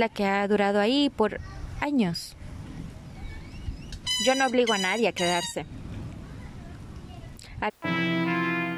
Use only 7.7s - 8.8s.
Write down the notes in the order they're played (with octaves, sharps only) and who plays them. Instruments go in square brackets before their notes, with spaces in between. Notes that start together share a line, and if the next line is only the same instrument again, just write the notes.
[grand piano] F2 C3 E3 [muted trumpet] E4
[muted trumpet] F4